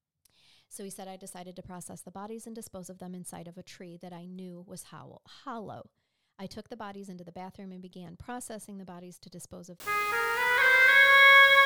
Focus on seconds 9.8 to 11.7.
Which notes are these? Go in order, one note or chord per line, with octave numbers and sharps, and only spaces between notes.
G#4
A#4
B4
C#5
C5
C#5